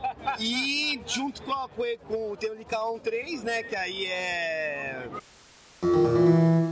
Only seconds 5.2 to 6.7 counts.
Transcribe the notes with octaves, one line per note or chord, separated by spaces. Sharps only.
F2
D#3
A#2
E3
E3